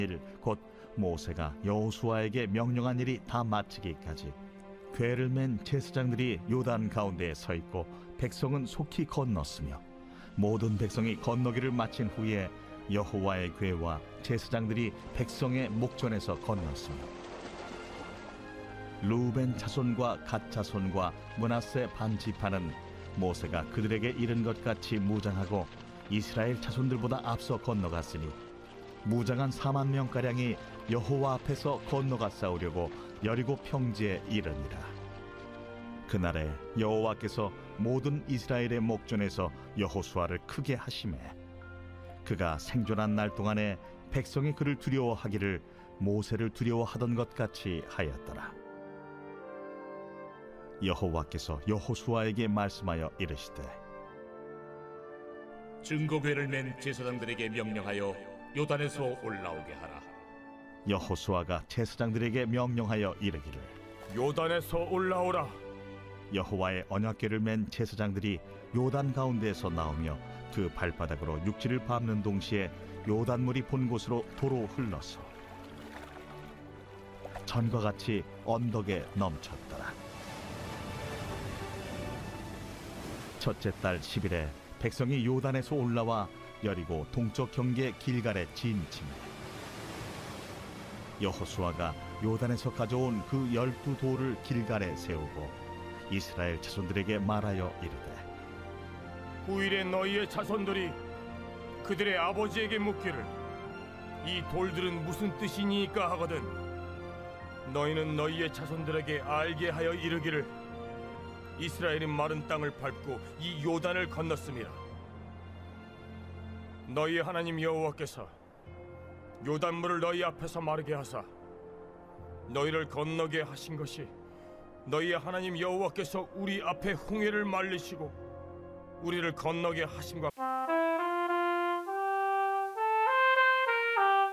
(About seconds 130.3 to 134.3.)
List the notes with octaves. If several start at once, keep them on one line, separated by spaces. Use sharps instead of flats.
C4
E4
F4
F4
G4
A4
C5
C5
A#4
G4